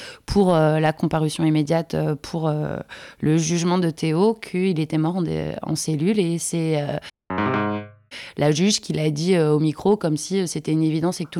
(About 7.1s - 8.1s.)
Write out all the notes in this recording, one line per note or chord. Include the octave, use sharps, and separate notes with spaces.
F#2
G#2
C3
G#2